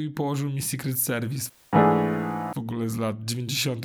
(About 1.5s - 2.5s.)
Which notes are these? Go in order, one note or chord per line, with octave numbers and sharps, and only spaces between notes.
G#2 E3 A3 D4 G#4